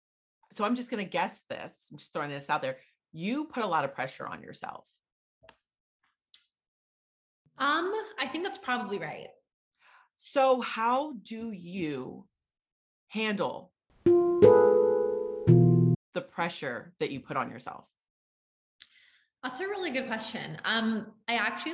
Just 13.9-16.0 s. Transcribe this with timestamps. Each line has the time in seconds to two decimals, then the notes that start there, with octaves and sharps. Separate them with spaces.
14.06 F4
14.42 G#4 A4 B4
15.47 B2 E3 F4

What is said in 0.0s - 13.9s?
so I'm just going to guess this. I'm just throwing this out there. You put a lot of pressure on yourself. Um, I think that's probably right. So, how do you handle